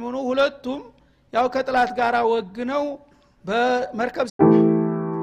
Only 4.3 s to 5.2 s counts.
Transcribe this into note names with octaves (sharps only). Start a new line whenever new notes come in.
E3 A3 E4 G4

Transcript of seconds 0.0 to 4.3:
የሆኑ ሁለቱም ያው ከጥላት ጋር ወግነው በመርከብ